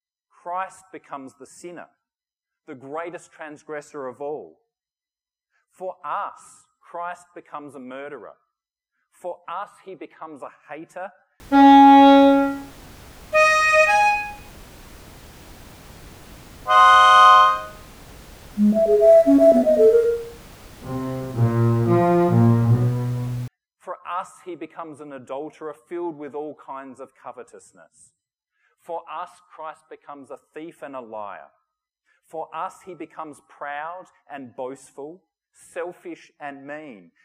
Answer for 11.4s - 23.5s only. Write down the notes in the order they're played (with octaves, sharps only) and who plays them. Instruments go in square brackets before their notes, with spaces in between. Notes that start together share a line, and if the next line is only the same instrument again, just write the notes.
[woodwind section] C#4
[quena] D#5
G#5
[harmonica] C5 D#5 F#5
[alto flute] G#3
E5
G#4
E5
C#4
E5
B3
D#5
A4
A#4
[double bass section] C3
A#2
F3
A#2
B2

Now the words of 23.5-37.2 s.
For us, he becomes an adulterer filled with all kinds of covetousness. For us, Christ becomes a thief and a liar. For us, he becomes proud and boastful, selfish and mean.